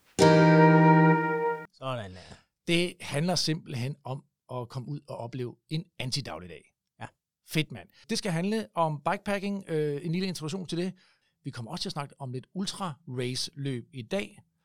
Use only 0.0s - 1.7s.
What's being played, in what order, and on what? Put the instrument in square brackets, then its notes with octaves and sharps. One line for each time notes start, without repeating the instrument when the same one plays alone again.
[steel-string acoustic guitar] E3 D#4 G4 [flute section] A#4